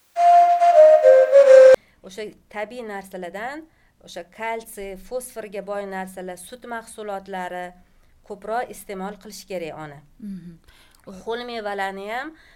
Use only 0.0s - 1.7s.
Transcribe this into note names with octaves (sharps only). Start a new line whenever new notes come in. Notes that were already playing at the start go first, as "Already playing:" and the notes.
F5
F5
D#5
C5
C#5
C5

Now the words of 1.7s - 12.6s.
O'sha tabiiy narsalardan o'sha kalsiy fosforga boy narsalar sut mahsulotlari ko'proq iste'mol qilish kerak ona. Ho'l mevalarni ham